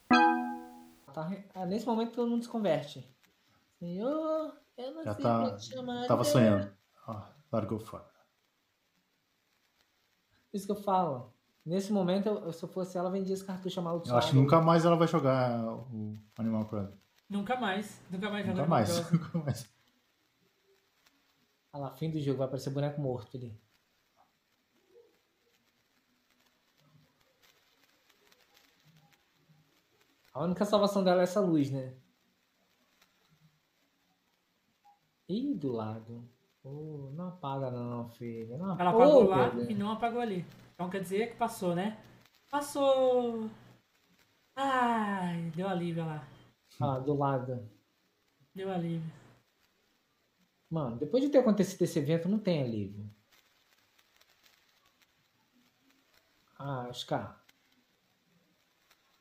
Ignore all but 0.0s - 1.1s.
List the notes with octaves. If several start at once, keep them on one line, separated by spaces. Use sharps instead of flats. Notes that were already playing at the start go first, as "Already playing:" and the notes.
B3 E4 G#5 G6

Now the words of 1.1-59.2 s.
tá. Ah, nesse momento todo mundo se converte. Senhor, eu não Já sei tá. pra te chamar. Tava sonhando. Ó, largou fora. Isso que eu falo. Nesse momento, eu- se eu fosse ela, vendia esse cartucho amaldiçoado. Eu acho que nunca mais ela vai jogar o Animal Crossing. Nunca mais. Nunca mais Nunca mais. Nunca mais. Olha lá, fim do jogo, vai aparecer boneco morto ali. A única salvação dela é essa luz, né? Ih, do lado. Oh, não apaga não, filha. Não Ela apagou Oh, lá e não apagou ali. Então quer dizer que passou, né? Passou! Ai, deu alívio lá. Ah, do lado. Deu alívio. Mano, depois de ter acontecido esse evento, não tem alívio. Ah, Oscar.